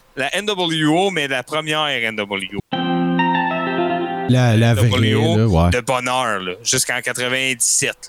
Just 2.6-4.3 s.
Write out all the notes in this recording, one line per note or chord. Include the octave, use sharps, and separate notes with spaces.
F3 C4 G5
A#5
A5
E5
G4
F4
F4
G4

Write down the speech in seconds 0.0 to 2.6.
la NWO, mais la première NWO.